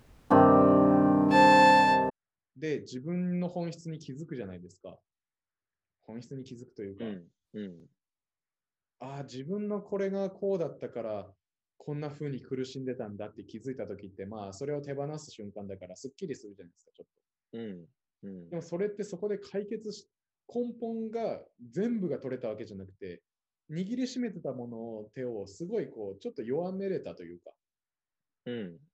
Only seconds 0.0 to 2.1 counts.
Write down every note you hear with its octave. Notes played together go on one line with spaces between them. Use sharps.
G2 C3 D#3
C5 A5